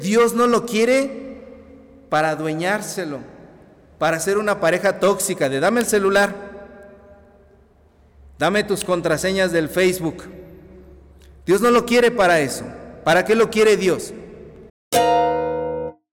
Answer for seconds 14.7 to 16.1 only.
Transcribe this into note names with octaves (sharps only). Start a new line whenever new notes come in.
D#2 B4 F5 A#5